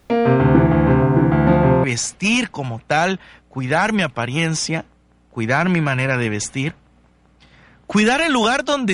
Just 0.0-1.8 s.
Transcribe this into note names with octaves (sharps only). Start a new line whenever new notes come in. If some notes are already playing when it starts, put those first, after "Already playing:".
A#3
C3
D2
E3
D2
C3
D2
E3
D2
F3
C3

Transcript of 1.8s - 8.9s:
vestir como tal, cuidar mi apariencia, cuidar mi manera de vestir, cuidar el lugar donde